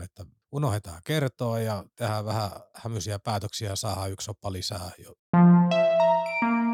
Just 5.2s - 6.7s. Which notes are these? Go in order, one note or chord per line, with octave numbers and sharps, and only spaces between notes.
F3
E5
A#5
D7
A#3